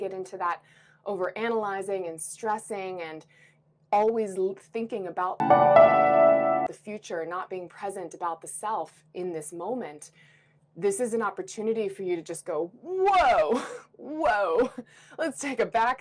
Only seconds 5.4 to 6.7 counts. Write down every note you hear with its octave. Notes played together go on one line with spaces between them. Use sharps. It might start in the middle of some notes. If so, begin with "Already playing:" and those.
Already playing: C#3 E3 A3 F#5 G5 A5 B5
D5 F#5
E5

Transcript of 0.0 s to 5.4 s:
get into that over analyzing and stressing and always thinking about